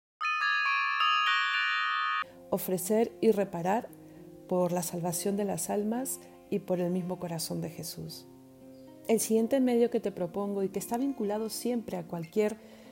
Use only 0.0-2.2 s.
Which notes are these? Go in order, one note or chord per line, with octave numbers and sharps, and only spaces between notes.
D#6 E6 A6 D#7
D6 G#6 A6 F7
C#6 D7
D#6 E6 F7
C#6 F#6 A#6 D7 G7
F#6 A6 D7 F7